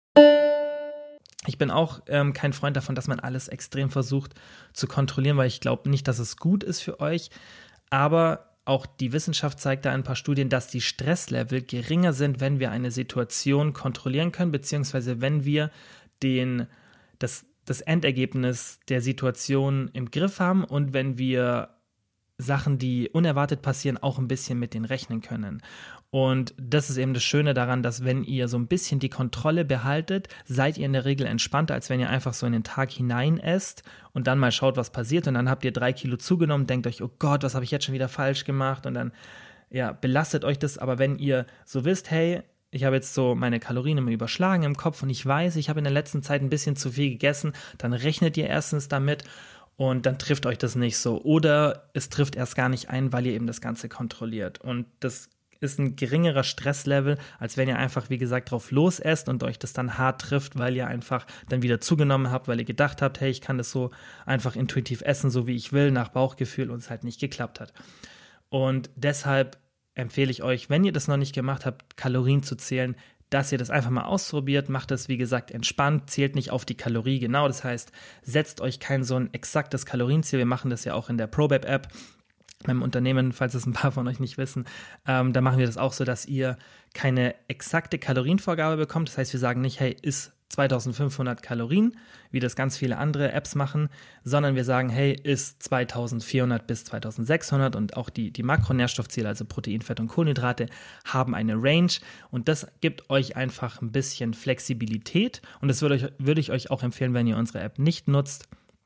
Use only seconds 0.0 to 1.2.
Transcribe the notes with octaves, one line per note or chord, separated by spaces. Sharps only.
D4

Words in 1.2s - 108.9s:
ich bin auch ähm, kein Freund davon, dass man alles extrem versucht zu kontrollieren, weil ich glaube nicht, dass es gut ist für euch. Aber auch die Wissenschaft zeigt da ein paar Studien, dass die Stresslevel geringer sind, wenn wir eine Situation kontrollieren können, beziehungsweise wenn wir den, das, das Endergebnis der Situation im Griff haben und wenn wir Sachen, die unerwartet passieren, auch ein bisschen mit denen rechnen können. Und das ist eben das Schöne daran, dass wenn ihr so ein bisschen die Kontrolle behaltet, seid ihr in der Regel entspannter, als wenn ihr einfach so in den Tag hinein esst und dann mal schaut, was passiert und dann habt ihr drei Kilo zugenommen, denkt euch, oh Gott, was habe ich jetzt schon wieder falsch gemacht und dann ja, belastet euch das. Aber wenn ihr so wisst, hey, ich habe jetzt so meine Kalorien immer überschlagen im Kopf und ich weiß, ich habe in der letzten Zeit ein bisschen zu viel gegessen, dann rechnet ihr erstens damit und dann trifft euch das nicht so. Oder es trifft erst gar nicht ein, weil ihr eben das Ganze kontrolliert. Und das ist ein geringerer Stresslevel, als wenn ihr einfach, wie gesagt, drauf losesst und euch das dann hart trifft, weil ihr einfach dann wieder zugenommen habt, weil ihr gedacht habt, hey, ich kann das so einfach intuitiv essen, so wie ich will, nach Bauchgefühl und es halt nicht geklappt hat. Und deshalb empfehle ich euch, wenn ihr das noch nicht gemacht habt, Kalorien zu zählen, dass ihr das einfach mal ausprobiert, macht das wie gesagt entspannt, zählt nicht auf die Kalorie genau, das heißt, setzt euch kein so ein exaktes Kalorienziel, wir machen das ja auch in der ProBab App, beim Unternehmen, falls es ein paar von euch nicht wissen, ähm, da machen wir das auch so, dass ihr keine exakte Kalorienvorgabe bekommt. Das heißt, wir sagen nicht, hey, isst 2500 Kalorien, wie das ganz viele andere Apps machen, sondern wir sagen, hey, ist 2400 bis 2600 und auch die, die Makronährstoffziele, also Protein, Fett und Kohlenhydrate, haben eine Range und das gibt euch einfach ein bisschen Flexibilität und das würde, euch, würde ich euch auch empfehlen, wenn ihr unsere App nicht nutzt,